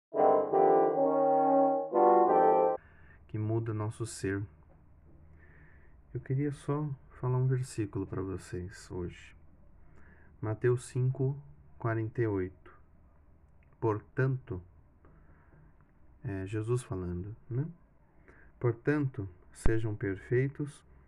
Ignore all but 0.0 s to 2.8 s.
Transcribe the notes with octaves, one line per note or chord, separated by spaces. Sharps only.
G2 D3 D#3 G#3 C4 E4
F2 D3 D#3 E4 G4
D#3 C#4
G3 B3 D4 F4 F#4
G#1 F2 D#4 G4 A4 C5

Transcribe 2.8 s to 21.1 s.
que muda nosso ser. Eu queria só falar um versículo para vocês hoje. Mateus 5, 48. Portanto, é Jesus falando, né? Portanto, sejam perfeitos,